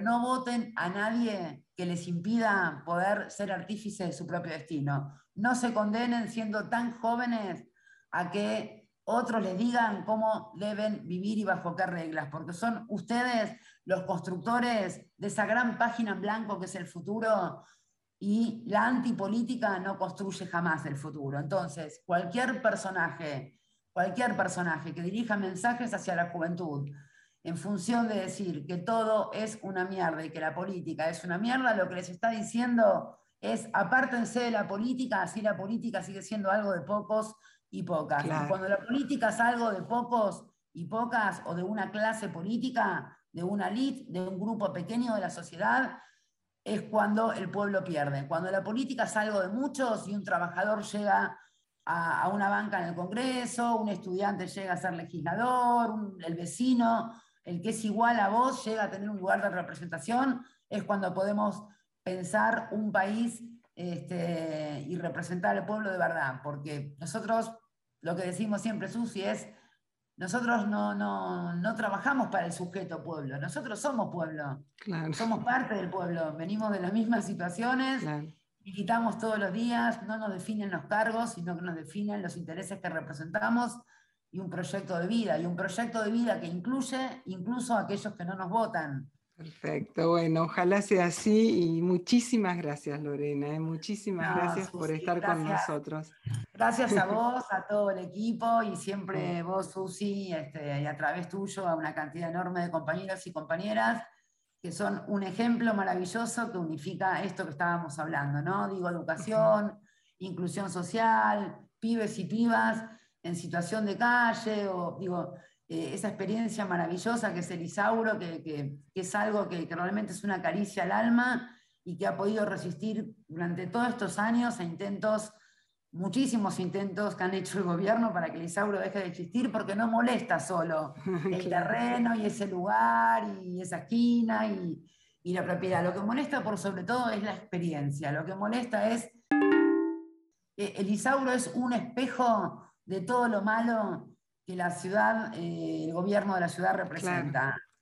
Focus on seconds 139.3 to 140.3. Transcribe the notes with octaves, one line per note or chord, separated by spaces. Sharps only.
D4
G4
E4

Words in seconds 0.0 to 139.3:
no voten a nadie que les impida poder ser artífice de su propio destino. No se condenen siendo tan jóvenes a que otros les digan cómo deben vivir y bajo qué reglas, porque son ustedes los constructores de esa gran página en blanco que es el futuro y la antipolítica no construye jamás el futuro. Entonces, cualquier personaje, cualquier personaje que dirija mensajes hacia la juventud en función de decir que todo es una mierda y que la política es una mierda, lo que les está diciendo es apártense de la política, así la política sigue siendo algo de pocos y pocas. Y cuando la política es algo de pocos y pocas, o de una clase política, de una elite, de un grupo pequeño de la sociedad, es cuando el pueblo pierde. Cuando la política es algo de muchos y un trabajador llega a, a una banca en el Congreso, un estudiante llega a ser legislador, un- el vecino, el que es igual a vos, llega a tener un lugar de representación, es cuando podemos pensar un país este, y representar al pueblo de verdad. Porque nosotros, lo que decimos siempre, Susi, es, nosotros no, no, no trabajamos para el sujeto pueblo, nosotros somos pueblo. Claro. Somos parte del pueblo, venimos de las mismas situaciones, militamos todos los días, no nos definen los cargos, sino que nos definen los intereses que representamos y un proyecto de vida, y un proyecto de vida que incluye incluso a aquellos que no nos votan. Perfecto, bueno, ojalá sea así y muchísimas gracias Lorena, ¿eh? muchísimas No, gracias por estar con nosotros. Gracias a vos, a todo el equipo y siempre vos, Susi, este, y a través tuyo a una cantidad enorme de compañeros y compañeras que son un ejemplo maravilloso que unifica esto que estábamos hablando, ¿no? Digo, educación, inclusión social, pibes y pibas en situación de calle, o digo, eh, esa experiencia maravillosa que es el Isauro, que, que- que es algo que, que realmente es una caricia al alma y que ha podido resistir durante todos estos años a intentos muchísimos intentos que han hecho el gobierno para que el Isauro deje de existir porque no molesta solo el terreno y ese lugar y esa esquina y, y la propiedad. Lo que molesta por sobre todo es la experiencia. Lo que molesta es,